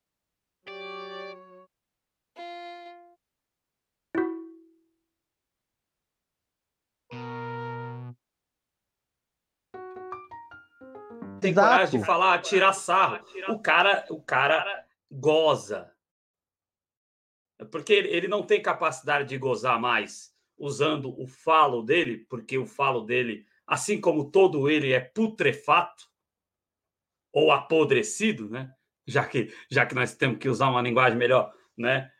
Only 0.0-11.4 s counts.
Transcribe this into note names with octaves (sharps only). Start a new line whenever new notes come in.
F#3 G4 C#5 D5
F4
E4 F#4
B2 A#4
F#4
F#4
D6
A#5
F6
C4
G#4
A#3
G2